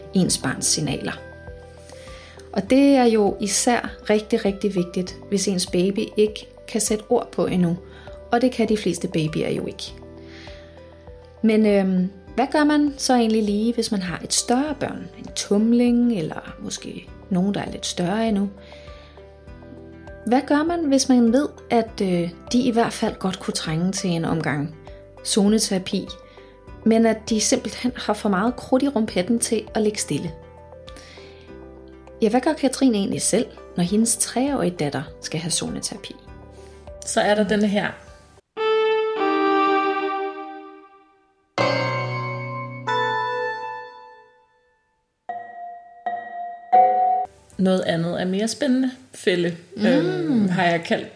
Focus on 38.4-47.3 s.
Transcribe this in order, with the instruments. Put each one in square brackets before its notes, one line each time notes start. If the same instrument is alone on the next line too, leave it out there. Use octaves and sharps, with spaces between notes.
[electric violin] A4
D#4 G4
[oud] B2 C#4 D5 [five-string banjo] F#3 C5 [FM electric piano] C6 C#7
[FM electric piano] A4 B4 A6 [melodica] A5
[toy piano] F5
F5
G#4 C5 F5 F#5